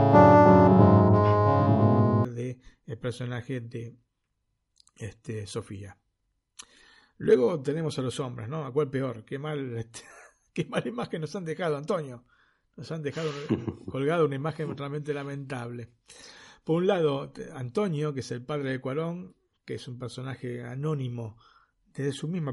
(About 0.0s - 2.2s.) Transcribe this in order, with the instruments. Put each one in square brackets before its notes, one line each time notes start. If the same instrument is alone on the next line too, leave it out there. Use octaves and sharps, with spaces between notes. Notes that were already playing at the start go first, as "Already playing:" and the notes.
Already playing: [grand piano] A2 [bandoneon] C#3
[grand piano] F#2 [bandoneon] D4
[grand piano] F#2 [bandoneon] C#3
[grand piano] F#2
[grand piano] G#2 [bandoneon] G#3
[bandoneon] G#3
C#3
[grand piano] G#2
A2
[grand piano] B2 [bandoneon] G#3